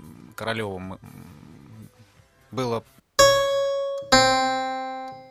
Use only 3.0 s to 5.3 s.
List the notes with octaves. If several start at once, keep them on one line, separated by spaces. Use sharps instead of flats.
C#5
C4